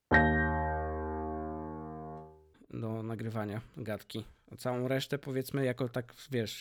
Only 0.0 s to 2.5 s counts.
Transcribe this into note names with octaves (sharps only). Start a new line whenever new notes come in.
D#2 G6 A#6